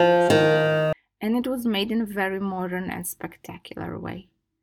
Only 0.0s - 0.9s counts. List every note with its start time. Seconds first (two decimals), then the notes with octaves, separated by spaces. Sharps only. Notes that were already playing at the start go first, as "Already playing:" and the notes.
Already playing: F3
0.30 D#3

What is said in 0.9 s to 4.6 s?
and it was made in a very modern and spectacular way.